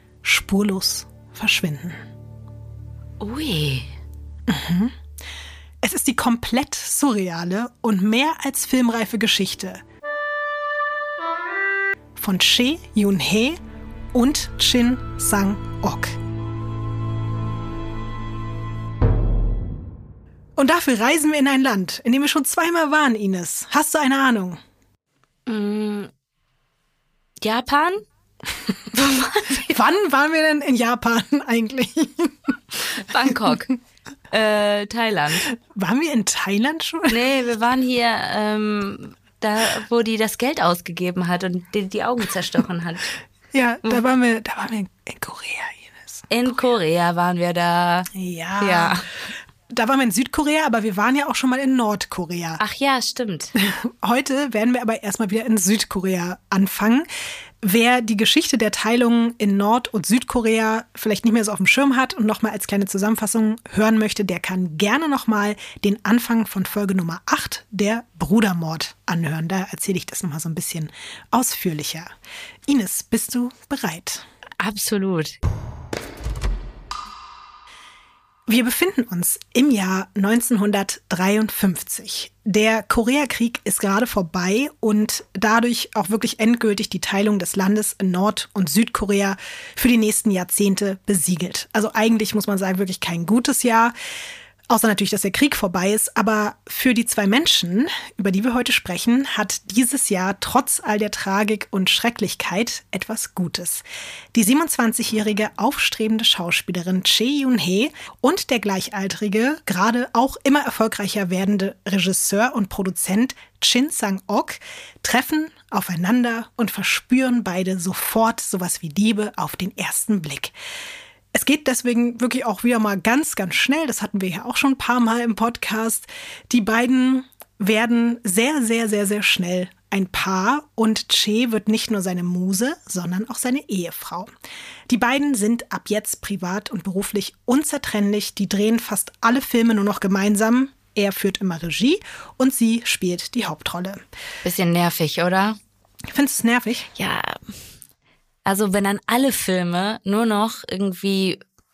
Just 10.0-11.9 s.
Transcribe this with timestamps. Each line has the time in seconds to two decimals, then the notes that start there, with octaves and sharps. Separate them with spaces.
10.04 D5
10.90 D5
11.19 E4
11.35 F4
11.49 G4